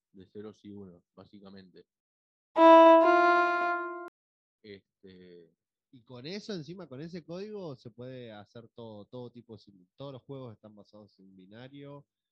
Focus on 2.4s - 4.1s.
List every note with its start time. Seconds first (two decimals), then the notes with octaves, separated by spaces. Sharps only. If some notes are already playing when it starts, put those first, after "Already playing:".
2.58 E4
3.03 F4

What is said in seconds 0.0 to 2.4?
de ceros y unos, básicamente.